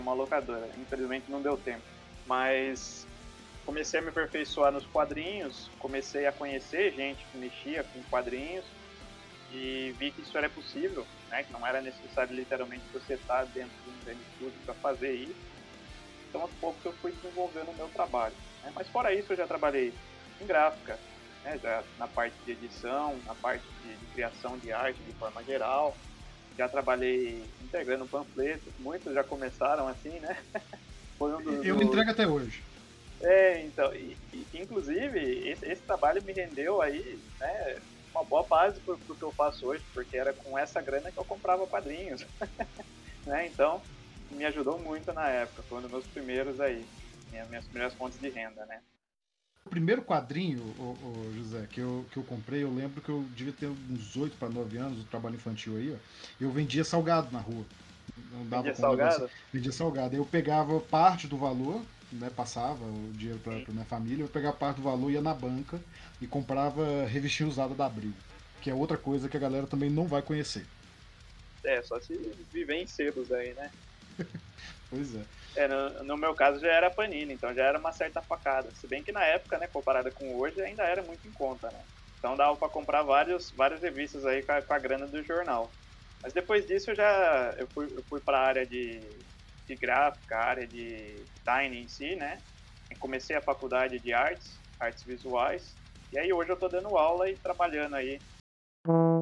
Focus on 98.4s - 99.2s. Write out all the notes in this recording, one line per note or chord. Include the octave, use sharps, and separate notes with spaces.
E3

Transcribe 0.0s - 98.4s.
uma locadora. Infelizmente não deu tempo. Mas comecei a me aperfeiçoar nos quadrinhos, comecei a conhecer gente que mexia com quadrinhos e vi que isso era possível, né, que não era necessário literalmente você estar dentro de um grande estúdio para fazer isso. Então aos poucos eu fui desenvolvendo o meu trabalho. Né? Mas fora isso eu já trabalhei em gráfica, né, já na parte de edição, na parte de, de, criação de arte de forma geral. Já trabalhei entregando panfletos, muitos já começaram assim, né? Foi um dos, Eu entrego até hoje. É, então, e, e, inclusive, esse, esse, trabalho me rendeu aí, né, uma boa base pro, pro que eu faço hoje, porque era com essa grana que eu comprava quadrinhos, né, então, me ajudou muito na época, foi um dos meus primeiros aí, minhas, minhas primeiras fontes de renda, né. O primeiro quadrinho, o, o, José, que eu, que eu comprei, eu lembro que eu devia ter uns 8 para 9 anos, o trabalho infantil aí, ó, eu vendia salgado na rua. Não dava vendia salgado? Negócio, vendia salgado. Eu pegava parte do valor, né, passava o dinheiro para minha família, eu pegava parte do valor, ia na banca e comprava revistinha usada da Abril, que é outra coisa que a galera também não vai conhecer. É, só se viver em sebos aí, né? pois é. É, no, no, meu caso já era Panini, então já era uma certa facada. Se bem que na época, né, comparada com hoje, ainda era muito em conta, né? Então dava para comprar vários, várias revistas aí com a, com a, grana do jornal. Mas depois disso eu já eu fui, eu fui para a área de, de gráfica, área de design em si, né? Comecei a faculdade de artes, artes visuais. E aí hoje eu estou dando aula e trabalhando aí